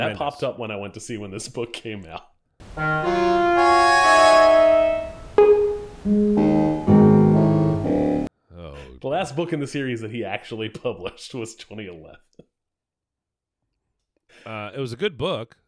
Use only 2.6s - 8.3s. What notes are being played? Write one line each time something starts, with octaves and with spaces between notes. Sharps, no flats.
D#3
F#3 F4
F#4 C#5 G#5
D#4 A4 E5
G#4
G#3
D#2
G#2 B2 D#3 C4
A2
D1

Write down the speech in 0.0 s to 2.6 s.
That popped up when I went to see when this book came out.